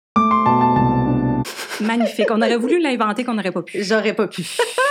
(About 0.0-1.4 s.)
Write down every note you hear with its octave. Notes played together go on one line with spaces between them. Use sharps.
A3 D6
C6
B2 A5
A5
C2 A5
D4